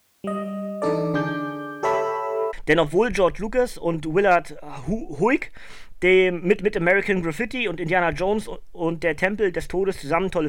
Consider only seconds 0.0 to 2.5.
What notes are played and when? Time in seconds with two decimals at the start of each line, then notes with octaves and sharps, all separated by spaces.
0.24 G3 D#5
0.82 E3 D4 D#4 A4 D5
1.14 D3 D4 G#4 D6 G6
1.83 G4 A4 C#5 E5 B5 E6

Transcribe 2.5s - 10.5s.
Denn obwohl George Lucas und Willard Huig dem, mit, mit American Graffiti und Indiana Jones und der Tempel des Todes zusammen tolle